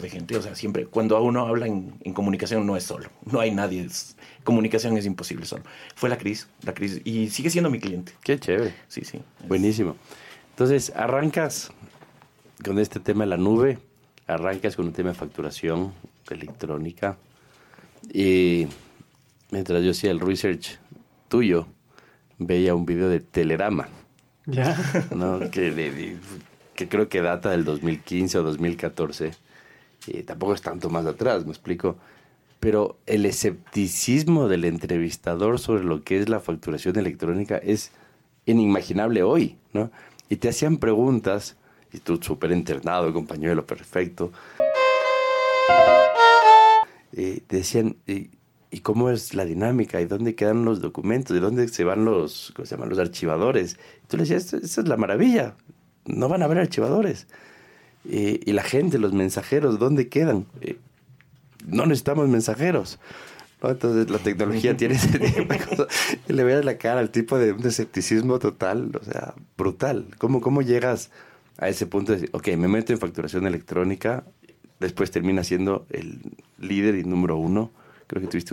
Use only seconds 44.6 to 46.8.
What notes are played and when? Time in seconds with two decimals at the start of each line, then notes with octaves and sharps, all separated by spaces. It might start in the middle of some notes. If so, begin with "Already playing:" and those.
Already playing: C#5 D#5
44.76 C5
45.04 C5
45.69 F5
45.78 E5
45.86 D#5 F5
46.16 A#4
46.45 A4